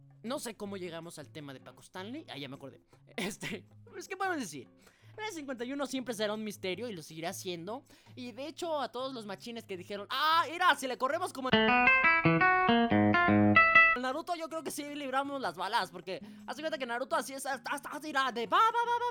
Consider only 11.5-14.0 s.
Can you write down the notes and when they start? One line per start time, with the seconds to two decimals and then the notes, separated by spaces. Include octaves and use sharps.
11.53 A3
11.68 B3
11.87 C5
12.04 E4
12.25 E3
12.41 F#4
12.69 A#3
12.91 G#2
13.14 F4
13.28 G#2
13.56 E5
13.75 E5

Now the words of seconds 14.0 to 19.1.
el Naruto, yo creo que sí libramos las balas. Porque hace cuenta que Naruto así es, hasta, hasta, irá de va, va, va, va,